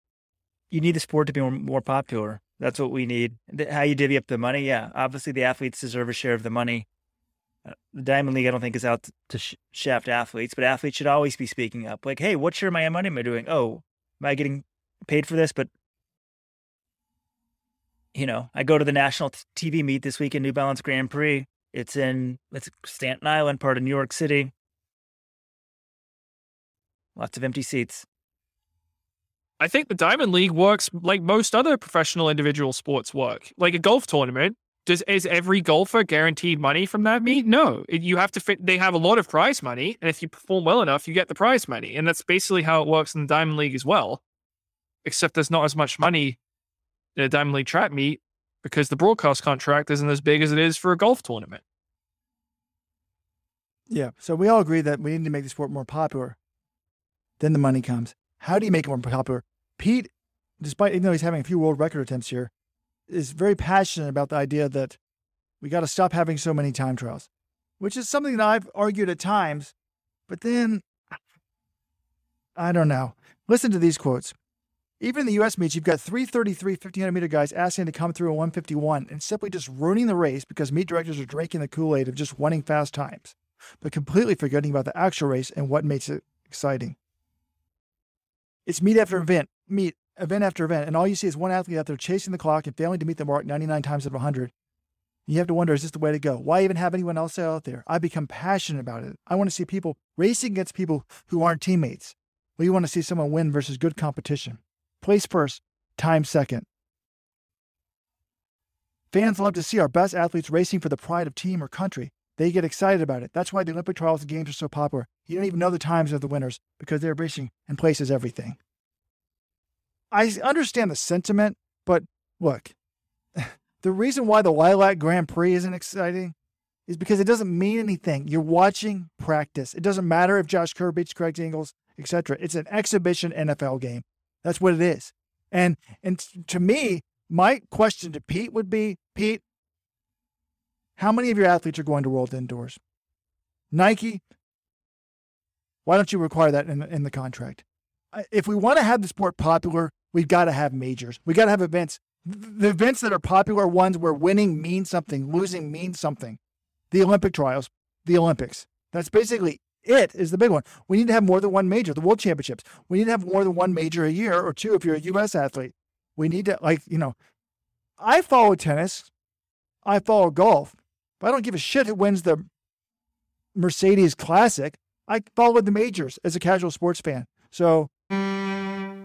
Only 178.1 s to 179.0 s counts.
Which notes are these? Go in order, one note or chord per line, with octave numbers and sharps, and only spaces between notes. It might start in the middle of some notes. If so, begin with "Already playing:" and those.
Already playing: G3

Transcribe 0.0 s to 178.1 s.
you need the sport to be more, more popular. That's what we need. How you divvy up the money, yeah. Obviously, the athletes deserve a share of the money. Uh, the Diamond League, I don't think, is out to sh- shaft athletes, but athletes should always be speaking up. Like, hey, what share of my money am I doing? Oh, am I getting paid for this? But you know, I go to the national TV meet this week in New Balance Grand Prix. It's in it's Staten Island, part of New York City. Lots of empty seats. I think the Diamond League works like most other professional individual sports work, like a golf tournament. Does is every golfer guaranteed money from that meet? No, you have to fit. They have a lot of prize money, and if you perform well enough, you get the prize money, and that's basically how it works in the Diamond League as well. Except there's not as much money a Diamond League track meet because the broadcast contract isn't as big as it is for a golf tournament. Yeah. So we all agree that we need to make the sport more popular. Then the money comes. How do you make it more popular? Pete, despite even though he's having a few world record attempts here, is very passionate about the idea that we got to stop having so many time trials, which is something that I've argued at times. But then, I don't know. Listen to these quotes. Even in the U.S. meets, you've got 333 1500 meter guys asking to come through a 151 and simply just ruining the race because meet directors are drinking the Kool Aid of just wanting fast times, but completely forgetting about the actual race and what makes it exciting. It's meet after event, meet, event after event, and all you see is one athlete out there chasing the clock and failing to meet the mark 99 times out of 100. You have to wonder, is this the way to go? Why even have anyone else out there? I become passionate about it. I want to see people racing against people who aren't teammates. We want to see someone win versus good competition. Place first, time second. Fans love to see our best athletes racing for the pride of team or country. They get excited about it. That's why the Olympic trials and games are so popular. You don't even know the times of the winners because they're racing and place is everything. I understand the sentiment, but look, the reason why the Lilac Grand Prix isn't exciting is because it doesn't mean anything. You're watching practice. It doesn't matter if Josh Kerr beats Craig Engels, etc. It's an exhibition NFL game. That's what it is. And and to me, my question to Pete would be, Pete, how many of your athletes are going to World Indoors? Nike, why don't you require that in the, in the contract? If we want to have the sport popular, we've got to have majors. We got to have events. The events that are popular ones where winning means something, losing means something. The Olympic trials, the Olympics. That's basically it is the big one. We need to have more than one major, the world championships. We need to have more than one major a year or two if you're a US athlete. We need to like, you know, I follow tennis, I follow golf, but I don't give a shit who wins the Mercedes Classic. I follow the majors as a casual sports fan. So